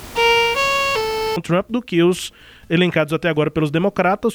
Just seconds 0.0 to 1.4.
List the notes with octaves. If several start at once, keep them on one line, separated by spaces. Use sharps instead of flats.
A#4
C#5
A4